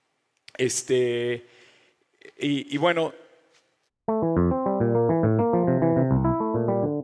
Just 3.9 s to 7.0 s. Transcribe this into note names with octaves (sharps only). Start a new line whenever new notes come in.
A3
E3
F2
C4
G3
A#2
A#3
E3
A2
A#3
F3
C3
E3
C3
C2
E4
A3
A#2
G3
D3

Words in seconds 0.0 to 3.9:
Este y, bueno,